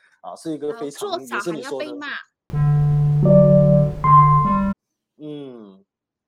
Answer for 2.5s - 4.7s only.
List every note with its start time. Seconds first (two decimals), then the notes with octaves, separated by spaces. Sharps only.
2.53 D3
3.23 F#3 D5
4.04 D3 C6
4.45 G3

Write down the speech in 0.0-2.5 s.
啊是一个非常做少也是还你说的，要被骂，